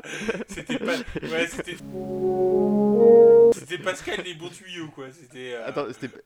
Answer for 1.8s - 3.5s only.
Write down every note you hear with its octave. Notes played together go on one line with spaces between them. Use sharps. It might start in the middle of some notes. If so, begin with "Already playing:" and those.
Already playing: C#3 G#3
F#3 F#4
F#3 F#4
G#3 G#4
A#3 A#4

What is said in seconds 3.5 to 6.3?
Pascal les bons tuyaux, quoi. C'était. Euh, Attends,